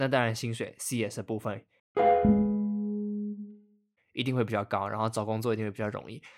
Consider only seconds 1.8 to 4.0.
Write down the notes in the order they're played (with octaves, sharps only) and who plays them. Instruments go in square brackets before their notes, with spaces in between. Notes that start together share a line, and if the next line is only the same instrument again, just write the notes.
[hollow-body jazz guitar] G#4 B4 F5
[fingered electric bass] G#3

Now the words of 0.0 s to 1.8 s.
那当然，薪水 CS 的部分